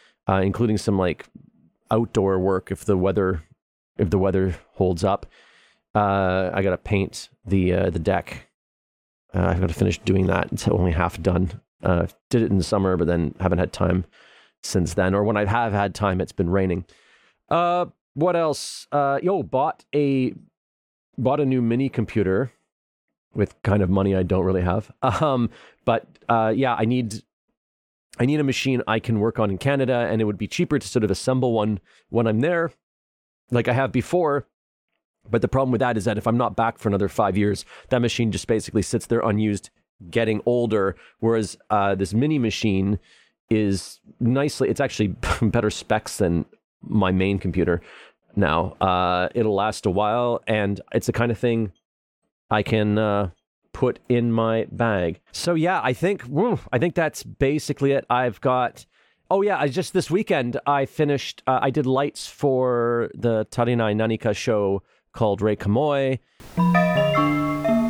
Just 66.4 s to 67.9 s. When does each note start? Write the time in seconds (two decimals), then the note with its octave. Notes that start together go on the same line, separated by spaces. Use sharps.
66.57 F3 B5
66.74 D#5 F5 D#6 A6 D7
66.95 D3 D#5 F7
67.14 D4 C#6 E6 C7
67.64 A#3 E5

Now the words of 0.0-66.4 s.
uh, including some like outdoor work if the weather if the weather holds up. Uh, I got to paint the uh, the deck. Uh, I've got to finish doing that. It's only half done. Uh, did it in the summer, but then haven't had time since then. Or when I have had time, it's been raining. Uh, what else? yo, bought a bought a new mini computer with kind of money I don't really have. Um, but uh, yeah, I need I need a machine I can work on in Canada, and it would be cheaper to sort of assemble one when I'm there, like I have before. But the problem with that is that if I'm not back for another five years, that machine just basically sits there unused, getting older. Whereas uh, this mini machine is nicely, it's actually better specs than my main computer now. Uh, it'll last a while, and it's the kind of thing I can uh, put in my bag. So yeah, I think I think that's basically it. I've got. Oh yeah, I just this weekend I finished. Uh, I did lights for the Tarinai Nanika show called Ray Kamoy.